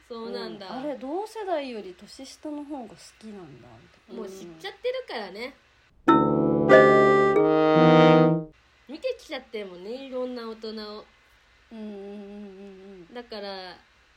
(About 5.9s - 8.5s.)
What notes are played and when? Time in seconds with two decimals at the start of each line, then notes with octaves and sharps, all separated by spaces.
6.08 D2 E3 C#4 E4 E6
6.69 C#4 G4 C5 D#5
7.36 D#3 G#4
7.76 E3 B3